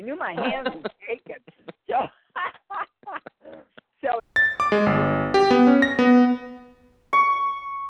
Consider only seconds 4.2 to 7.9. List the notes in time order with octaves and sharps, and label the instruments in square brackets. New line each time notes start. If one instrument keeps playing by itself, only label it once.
[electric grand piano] A6
D6
G#3
G1
G4
B3
C#4
A#6
B3
[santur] C#6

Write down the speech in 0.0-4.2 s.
knew my hands were shaking. So, so